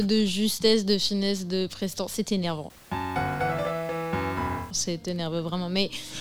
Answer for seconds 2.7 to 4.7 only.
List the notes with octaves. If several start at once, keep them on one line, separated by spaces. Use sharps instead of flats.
F#2 A5
G1 F#5
E3 F#5
E5
D5
E3 E5
E3
F#2
E1 B5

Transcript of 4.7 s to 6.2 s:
c'est énervant vraiment. Mais